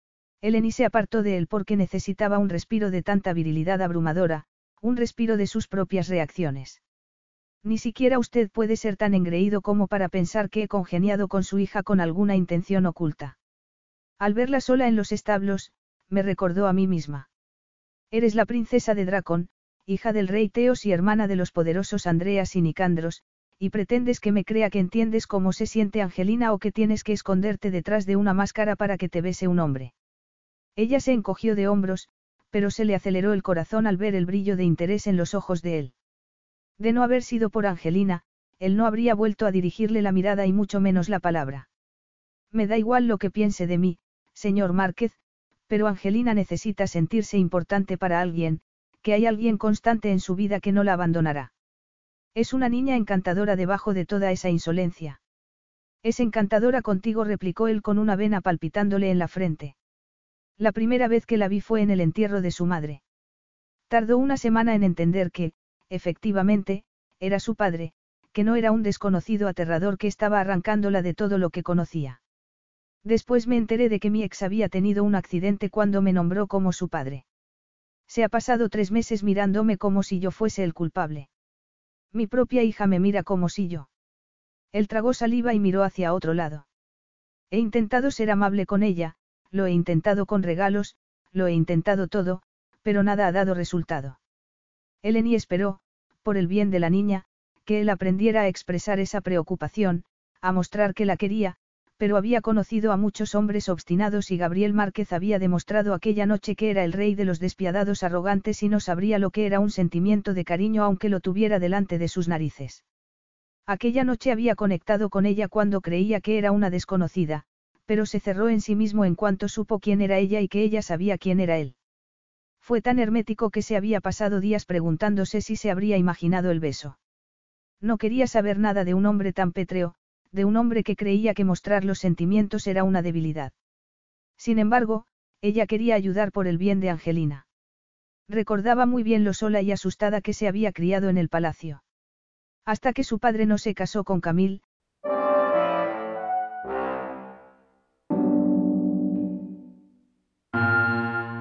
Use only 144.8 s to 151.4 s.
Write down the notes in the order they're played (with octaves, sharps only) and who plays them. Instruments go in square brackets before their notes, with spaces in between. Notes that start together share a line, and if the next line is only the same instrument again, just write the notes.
[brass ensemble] G#1 G3 A3 C4 C#4 D5
A2 F3 E4 D5
A2
F#5
C2
[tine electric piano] F#3 G3 B3 D4
[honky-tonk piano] A#2 [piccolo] F6